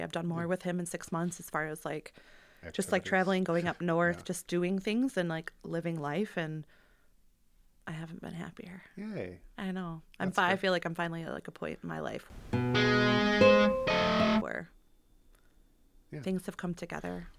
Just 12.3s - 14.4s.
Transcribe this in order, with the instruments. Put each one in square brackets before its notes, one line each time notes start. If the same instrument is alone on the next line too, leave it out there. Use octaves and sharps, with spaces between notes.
[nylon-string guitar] B2
[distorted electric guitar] G#3
[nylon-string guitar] C5
[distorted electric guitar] A3 D#5
[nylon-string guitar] E5